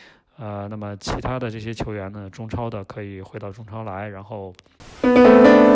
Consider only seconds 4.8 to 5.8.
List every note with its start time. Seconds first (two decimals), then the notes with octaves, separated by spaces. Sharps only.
5.04 B3
5.16 B3
5.24 A3 C4
5.44 B3 D4